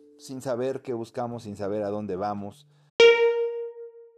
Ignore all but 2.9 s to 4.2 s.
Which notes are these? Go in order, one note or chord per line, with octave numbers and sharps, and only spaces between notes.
A#4